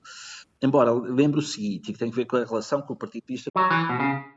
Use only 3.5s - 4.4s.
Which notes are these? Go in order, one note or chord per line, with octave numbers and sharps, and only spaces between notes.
F#3
E3
B2
C#3